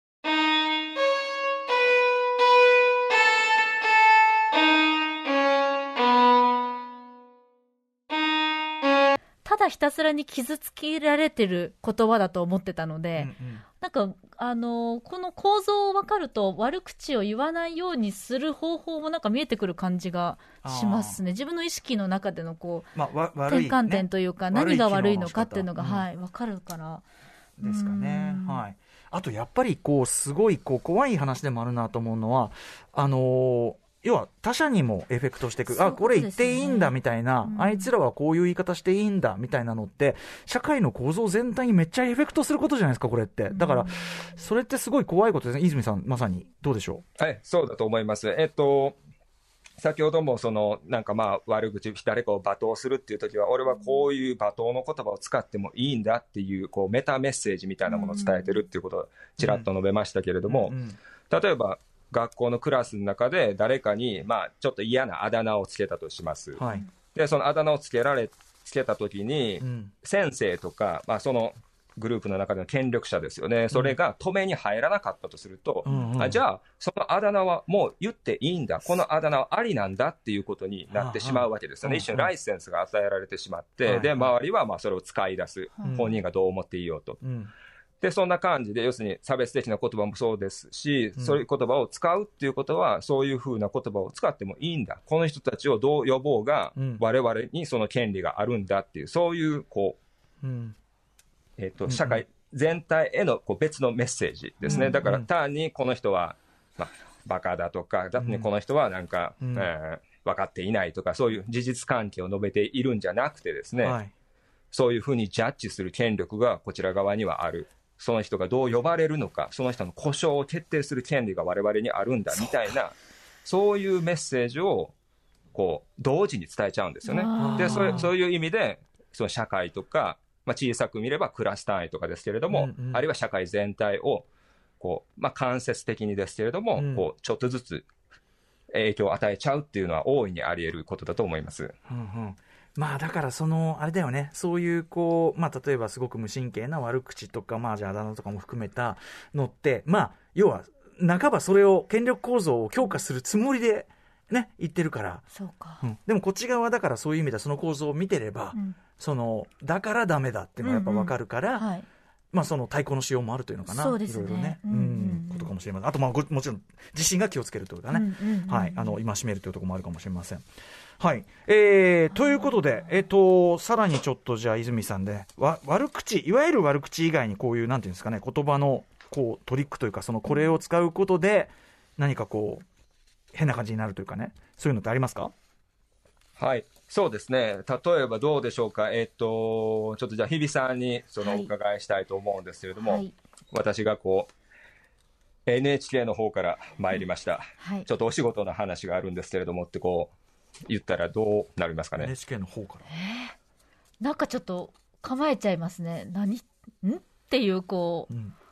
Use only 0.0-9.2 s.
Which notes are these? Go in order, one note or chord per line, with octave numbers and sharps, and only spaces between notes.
D#4
C#5
B4
B4
A4
A4
D#4
C#4
B3
D#4
C#4